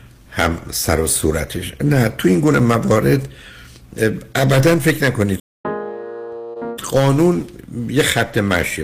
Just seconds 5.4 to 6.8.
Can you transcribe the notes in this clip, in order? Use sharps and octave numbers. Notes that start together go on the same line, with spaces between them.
A#2 G#3
A#2
A#3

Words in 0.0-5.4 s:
هم سر و صورتش. نه تو این گونه موارد ابدا فکر نکنید.